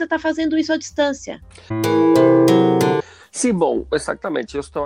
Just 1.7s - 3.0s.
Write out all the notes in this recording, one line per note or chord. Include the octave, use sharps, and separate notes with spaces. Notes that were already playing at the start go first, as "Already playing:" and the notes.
Already playing: A2
E3 G#4 A#4
C3 G4 A4
F#3 G4 A4
D3